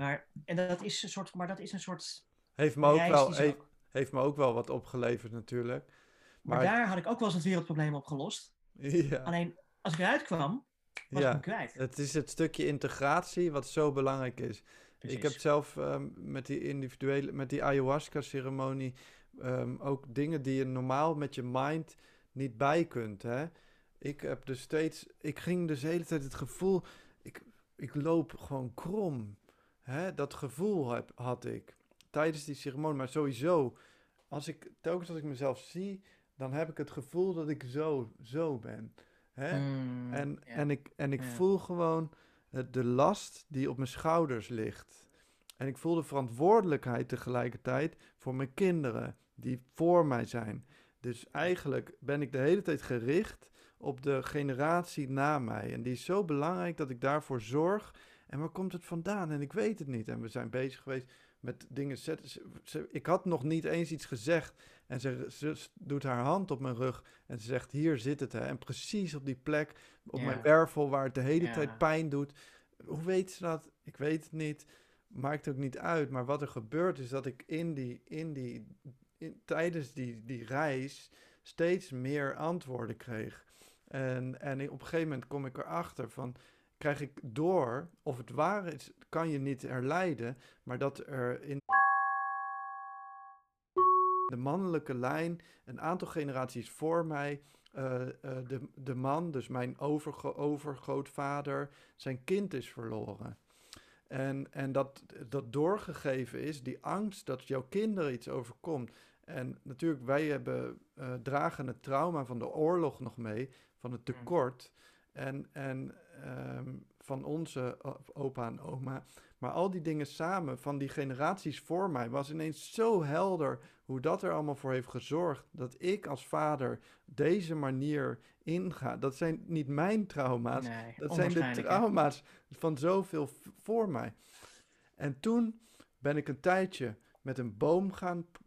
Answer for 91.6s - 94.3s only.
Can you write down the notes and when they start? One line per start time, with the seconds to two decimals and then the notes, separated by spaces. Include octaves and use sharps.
91.69 G5 C6 C#6 G#6
93.76 F#4 C#6